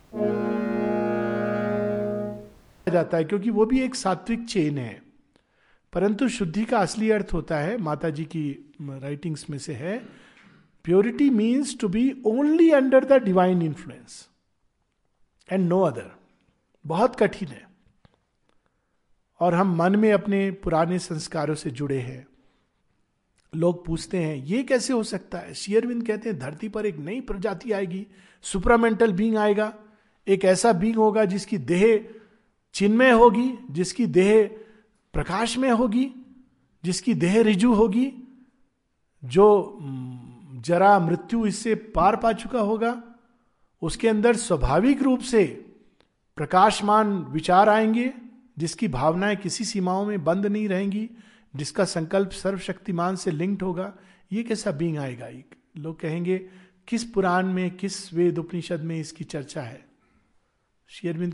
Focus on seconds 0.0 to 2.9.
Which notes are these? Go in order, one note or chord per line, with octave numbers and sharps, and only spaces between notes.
A#2 G#3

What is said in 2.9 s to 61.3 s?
जाता है, क्योंकि वो भी एक सात्विक चेन है। परंतु शुद्धि का असली अर्थ होता है माता जी की राइटिंग्स में से है purity means to be only under the divine influence and no other बहुत कठिन है। और हम मन में अपने पुराने संस्कारों से जुड़े हैं। लोग पूछते हैं, ये कैसे हो सकता है? शेयरविंद कहते हैं, धरती पर एक नई प्रजाति आएगी सुपरामेंटल बींग आएगा। एक ऐसा बींग होगा जिसकी देह चिन्मय होगी, जिसकी देह प्रकाश में होगी, जिसकी देह रिजु होगी, जो जरा मृत्यु इससे पार पा चुका होगा, उसके अंदर स्वाभाविक रूप से प्रकाशमान विचार आएँगे, जिसकी भावनाएँ किसी सीमाओं में बंद नहीं रहेंगी, जिसका संकल्प सर्वशक्तिमान से लिंक्ड होगा, ये कैसा बींग आएगा? एक, लोग कहेंगे, किस पुराण में, किस वेद उपनिषद में इसकी चर्चा है? शेयरविंद